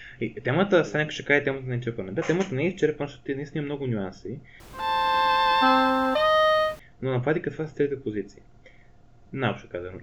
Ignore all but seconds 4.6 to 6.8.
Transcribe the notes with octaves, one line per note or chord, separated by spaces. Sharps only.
C5 A5
C4
D#5